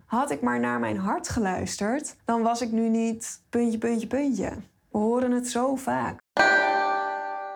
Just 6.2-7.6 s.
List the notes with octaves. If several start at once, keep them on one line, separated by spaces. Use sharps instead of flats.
D4 G4